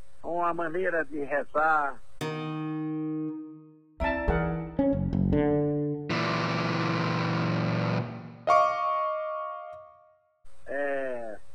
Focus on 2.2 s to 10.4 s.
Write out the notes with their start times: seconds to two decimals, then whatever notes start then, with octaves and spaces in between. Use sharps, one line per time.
2.21 D#3
4.00 C4 D#4 E4 D5 E5 A5 A#5
4.28 E3 D#4 G#4 A#4 F#5
4.79 C#4
4.93 F#1
5.13 F#1
5.33 D3
6.10 A#2 E3
8.47 D#5 F5 C#6 D6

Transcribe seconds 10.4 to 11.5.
é,